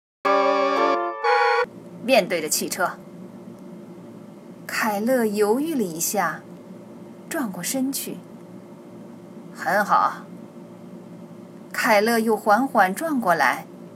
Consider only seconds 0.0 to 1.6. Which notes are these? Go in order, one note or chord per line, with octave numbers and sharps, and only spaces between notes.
G3 C#4 C#5 D5
F4 A4 D6
A#4 B4 G#5 C#6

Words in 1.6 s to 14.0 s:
面对着汽车。凯勒犹豫了一下，转过身去。很好。凯勒又缓缓转过来，